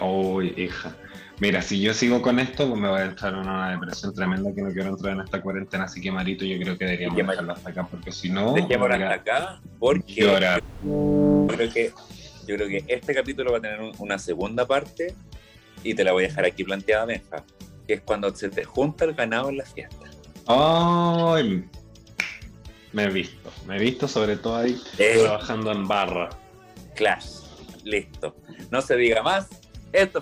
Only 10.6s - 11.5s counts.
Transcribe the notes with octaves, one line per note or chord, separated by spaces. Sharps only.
G2 D3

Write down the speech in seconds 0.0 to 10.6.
Uy, hija. Mira, si yo sigo con esto, pues me voy a entrar en una depresión tremenda que no quiero entrar en esta cuarentena. Así que, Marito, yo creo que deberíamos dejarlo hasta acá, porque si no. Dejémoslo hasta acá porque Llorar.